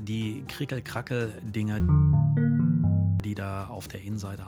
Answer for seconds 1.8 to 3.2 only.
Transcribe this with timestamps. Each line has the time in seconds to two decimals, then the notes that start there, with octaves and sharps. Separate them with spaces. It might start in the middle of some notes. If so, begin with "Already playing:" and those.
Already playing: E2 F3
1.89 D3
2.13 A2
2.37 A#3
2.59 E3
2.84 G2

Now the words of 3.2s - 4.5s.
die da auf der Innenseite